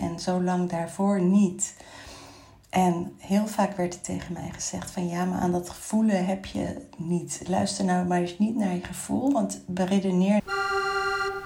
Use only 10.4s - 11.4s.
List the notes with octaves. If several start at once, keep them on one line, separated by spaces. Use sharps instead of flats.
G4 F6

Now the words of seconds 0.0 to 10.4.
en zo lang daarvoor niet. En heel vaak werd het tegen mij gezegd van ja, maar aan dat gevoelen heb je niet. Luister nou maar eens niet naar je gevoel, want beredeneer